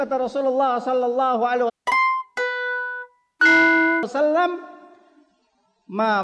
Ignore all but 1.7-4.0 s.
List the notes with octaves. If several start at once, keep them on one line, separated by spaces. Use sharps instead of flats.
B5 C6
B4
E4 A#4 F#6 C7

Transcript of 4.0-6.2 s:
wasallam ma